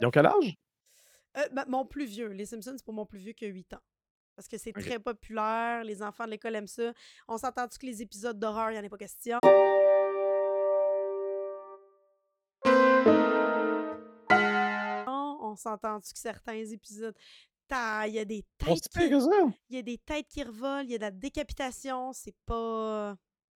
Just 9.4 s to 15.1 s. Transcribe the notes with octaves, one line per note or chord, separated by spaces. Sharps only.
G4 D5 A#5
A#3 C4 B4 C5
A3 D#4 A#4
G#3 F#5 A5 F6 B6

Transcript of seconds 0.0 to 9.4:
Ils ont quel âge? Euh, ben, mon plus vieux. Les Simpsons, c'est pour mon plus vieux que 8 ans. Parce que c'est très populaire, les enfants de l'école aiment ça. On s'entend-tu que les épisodes d'horreur, il n'y en a pas question?